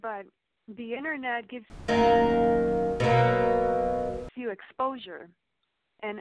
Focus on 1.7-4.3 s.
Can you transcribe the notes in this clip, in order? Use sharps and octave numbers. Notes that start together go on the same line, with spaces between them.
F#2 D#3 A#3
B2 F#3 A#3